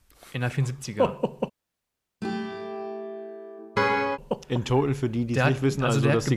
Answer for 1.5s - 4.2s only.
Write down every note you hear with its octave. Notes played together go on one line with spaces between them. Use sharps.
A3 E4 G4
C#4 G#4 B4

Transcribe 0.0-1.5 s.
In der 74er.